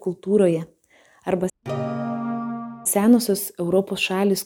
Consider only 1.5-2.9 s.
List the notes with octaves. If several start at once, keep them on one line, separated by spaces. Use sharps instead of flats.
C#3 A#3 G4 D#5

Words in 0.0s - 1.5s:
kultūroje. Arba